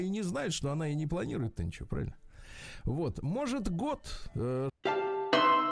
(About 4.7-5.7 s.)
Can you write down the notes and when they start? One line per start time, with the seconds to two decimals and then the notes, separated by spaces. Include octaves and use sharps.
4.85 G4 F5 A5
5.33 D#4 B4 E5 C6 E6